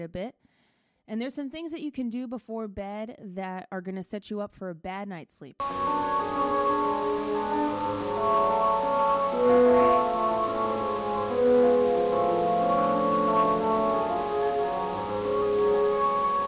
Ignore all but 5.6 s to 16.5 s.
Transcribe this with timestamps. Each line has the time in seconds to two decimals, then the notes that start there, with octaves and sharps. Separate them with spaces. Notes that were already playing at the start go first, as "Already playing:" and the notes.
Already playing: C#4
5.70 F#2
5.86 D4
6.02 C#5
6.19 G#4
6.35 C#4
6.52 C#5
6.69 D4
6.84 G#3
7.02 G#3
7.18 G#3
7.34 D4
7.51 D4
7.67 G#2
7.84 G#2
8.00 F#3
8.17 A3
8.33 F#3
8.50 A3
8.66 A4
8.82 C#4
8.99 A4
9.16 A4
9.32 B2
9.48 F4
9.65 A3
9.82 F4
9.98 A3
10.14 A3
10.31 A2
10.47 C#4
10.64 G#2
10.80 G#3
10.96 G#3
11.13 G#2
11.29 B3
11.46 G#3
11.62 F4
11.79 G#3
11.95 F3
12.12 A2
12.28 F3
12.45 A2
12.61 C#4
12.77 D3
12.94 C#4
13.10 D3
13.27 A3
13.44 F#2
13.60 A3
13.77 C#4
13.93 G#4
14.09 F4
14.26 G#4
14.42 G#4
14.59 F#3
14.75 F#3
14.92 G#2
15.08 G#2
15.24 C#4
15.41 G#4
15.58 F#3
15.74 G#4
15.91 C#5
16.07 C#5
16.23 C#5